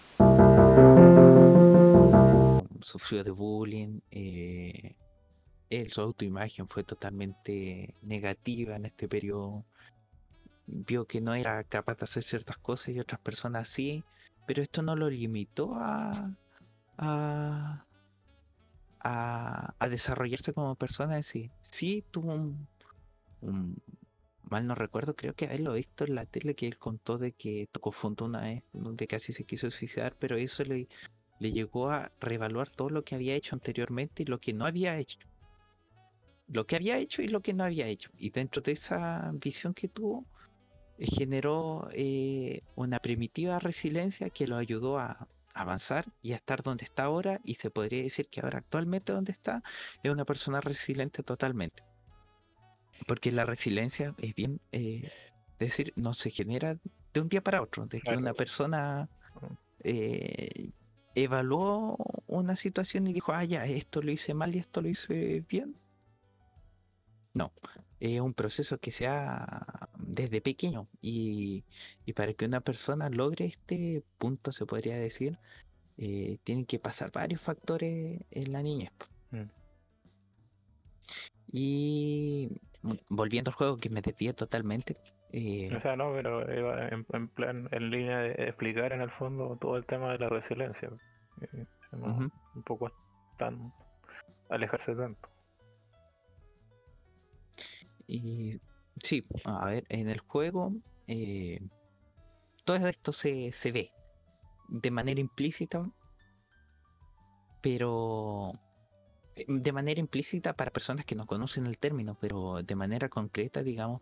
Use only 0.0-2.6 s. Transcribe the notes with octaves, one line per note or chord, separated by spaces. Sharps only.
C2
C2
C2
C3
F3
C3
F3
F3
F3
C2
C2
C2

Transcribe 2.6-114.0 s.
sufrió de bullying. Eh, él, su autoimagen fue totalmente negativa en este periodo. Vio que no era capaz de hacer ciertas cosas y otras personas sí. Pero esto no lo limitó a, a, a, desarrollarse como persona. Sí, sí tuvo un mal no recuerdo, creo que lo visto en la tele que él contó de que tocó fondo una vez, donde casi se quiso suicidar, pero eso le le llegó a reevaluar todo lo que había hecho anteriormente y lo que no había hecho. Lo que había hecho y lo que no había hecho. Y dentro de esa visión que tuvo, eh, generó eh, una primitiva resiliencia que lo ayudó a avanzar y a estar donde está ahora. Y se podría decir que ahora actualmente donde está es una persona resiliente totalmente. Porque la resiliencia es bien, eh, es decir, no se genera de un día para otro. De que una persona eh, evaluó una situación y dijo, ah, ya, esto lo hice mal y esto lo hice bien. No, es un proceso que se ha desde pequeño y, para que una persona logre este punto, se podría decir, eh, tienen que pasar varios factores en la niñez. Mm. Y volviendo al juego, que me desvié totalmente, o sea, no, pero iba en, plan, en línea de explicar en el fondo todo el tema de la resiliencia. Eh, un poco tan alejarse tanto. Y sí, a ver, en el juego eh, todo esto se, se ve de manera implícita, pero de manera implícita para personas que no conocen el término, pero de manera concreta, digamos,